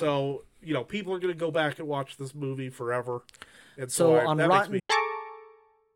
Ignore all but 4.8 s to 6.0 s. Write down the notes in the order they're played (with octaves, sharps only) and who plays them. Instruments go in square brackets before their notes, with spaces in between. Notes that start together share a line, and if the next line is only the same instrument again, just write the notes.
[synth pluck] G#4 A4 A5 A#5 C#6 D6